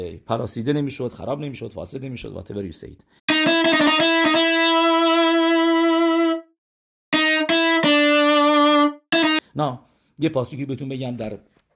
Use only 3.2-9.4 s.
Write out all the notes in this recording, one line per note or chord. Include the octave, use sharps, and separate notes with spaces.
D#4
E4
E4
D#4
D4
D#4
E4
D#4
E4
D#4
E4
D4
E4
D#4